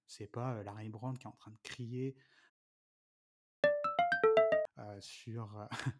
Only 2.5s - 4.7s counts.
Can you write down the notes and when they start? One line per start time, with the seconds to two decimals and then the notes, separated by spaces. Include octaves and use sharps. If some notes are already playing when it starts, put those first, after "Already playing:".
3.64 D5
3.84 E6
3.99 F5
4.12 G6
4.24 A4
4.37 E5
4.52 D#5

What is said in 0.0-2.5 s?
C'est pas euh, Larry Brown qui est en train de crier